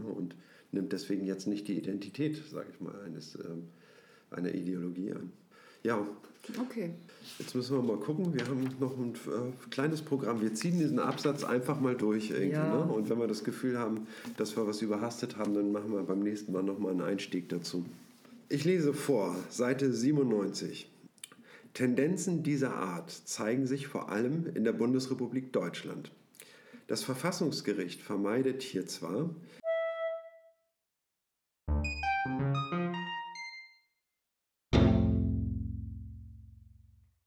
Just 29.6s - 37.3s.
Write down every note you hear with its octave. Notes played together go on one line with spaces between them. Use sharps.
E5
D2
D#7
G5
C3
C#3
D#6
F3
A#5
A#5
C7
C2 F2 A2 C3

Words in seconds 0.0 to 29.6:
und nimmt deswegen jetzt nicht die Identität, sage ich mal, eines, ähm, einer Ideologie an. Ja, okay. Jetzt müssen wir mal gucken. Wir haben noch ein äh, kleines Programm. Wir ziehen diesen Absatz einfach mal durch irgendwie. Ja. Ne? Und wenn wir das Gefühl haben, dass wir was überhastet haben, dann machen wir beim nächsten Mal nochmal einen Einstieg dazu. Ich lese vor, Seite 97. Tendenzen dieser Art zeigen sich vor allem in der Bundesrepublik Deutschland. Das Verfassungsgericht vermeidet hier zwar,